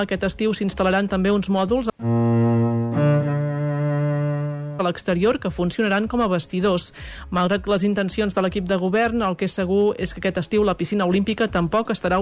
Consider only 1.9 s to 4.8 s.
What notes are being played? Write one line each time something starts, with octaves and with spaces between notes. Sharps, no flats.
A#2
D3
D3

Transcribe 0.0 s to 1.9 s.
aquest estiu s'instal·laran també uns mòduls